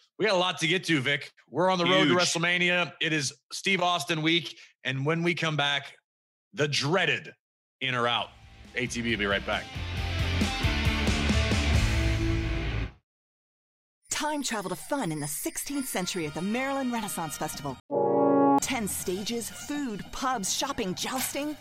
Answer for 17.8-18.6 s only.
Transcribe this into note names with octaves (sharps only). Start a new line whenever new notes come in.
A#2 C#3 G3 A#3 C#4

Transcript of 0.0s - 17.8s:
We got a lot to get to, Vic. We're on the Huge. road to WrestleMania. It is Steve Austin week. And when we come back, the dreaded in or out. ATB will be right back. Time travel to fun in the 16th century at the Maryland Renaissance Festival.